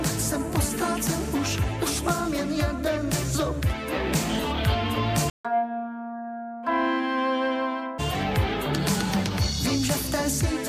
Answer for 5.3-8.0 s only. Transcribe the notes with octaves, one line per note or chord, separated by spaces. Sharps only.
A#3
C4 E4 C5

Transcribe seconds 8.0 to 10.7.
Wiem, że w ten